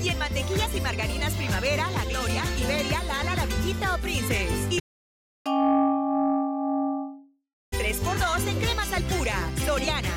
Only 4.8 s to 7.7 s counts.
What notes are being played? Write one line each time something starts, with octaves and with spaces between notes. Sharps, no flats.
C#4 D#5 G5 G#5 D6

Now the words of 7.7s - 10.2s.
3x2 en cremas al pura. Soriana,